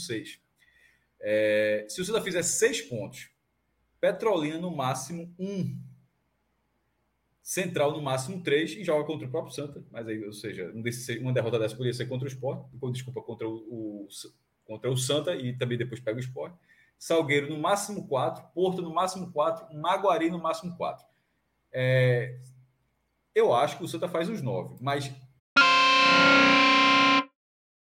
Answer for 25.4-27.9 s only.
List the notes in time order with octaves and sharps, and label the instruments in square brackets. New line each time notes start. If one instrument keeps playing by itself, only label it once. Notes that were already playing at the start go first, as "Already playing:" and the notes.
[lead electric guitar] C#4 C5